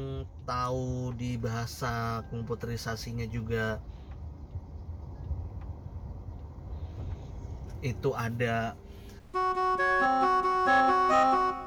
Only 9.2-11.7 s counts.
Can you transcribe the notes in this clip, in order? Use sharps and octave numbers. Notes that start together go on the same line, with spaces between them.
F#4
F#4
F#4 C#5
C4
F#4
F#4
C4 C#5
F#4
C4 D#5
F#4